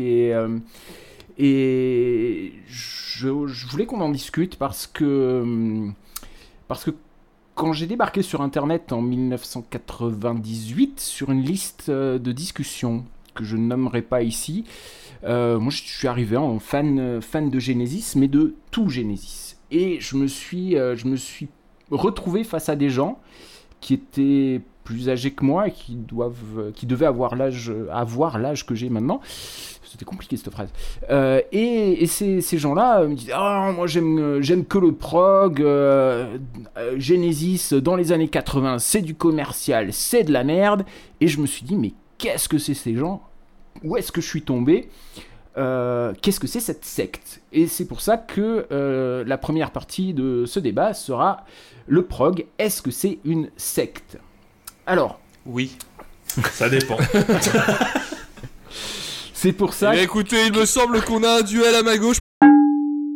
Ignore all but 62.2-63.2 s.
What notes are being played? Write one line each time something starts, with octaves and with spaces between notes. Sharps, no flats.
D4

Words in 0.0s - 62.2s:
et euh, et je, je voulais qu'on en discute parce que parce que quand j'ai débarqué sur internet en 1998 sur une liste euh, de discussion que je nommerai pas ici, euh, moi je suis arrivé en fan, fan de Genesis, mais de tout Genesis. Et je me suis, euh, je me suis retrouvé face à des gens qui étaient plus âgés que moi et qui doivent, qui devaient avoir l'âge, avoir l'âge que j'ai maintenant. C'était compliqué cette phrase. Euh, et ces, gens-là euh, me disaient Ah, moi j'aime, euh, j'aime que le prog, euh, euh, Genesis dans les années 80, c'est du commercial, c'est de la merde. Et je me suis dit Mais qu'est-ce que c'est ces gens? Où est-ce que je suis tombé? Euh, Qu'est-ce que c'est cette secte? Et c'est pour ça que euh, la première partie de ce débat sera le prog. Est-ce que c'est une secte? Alors, Oui. Ça dépend. c'est pour ça. Eh écoutez, il me semble qu'on a un duel à ma gauche.